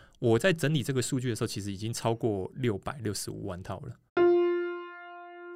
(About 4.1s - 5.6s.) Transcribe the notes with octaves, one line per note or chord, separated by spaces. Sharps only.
F4